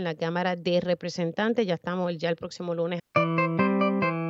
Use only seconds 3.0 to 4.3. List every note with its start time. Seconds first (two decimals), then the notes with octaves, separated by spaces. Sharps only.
3.16 E3 D5
3.38 C5
3.59 G3 C4 C5
3.81 D5
4.02 E3 C5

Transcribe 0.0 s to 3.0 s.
la Cámara de Representantes. Ya estamos, ya el próximo lunes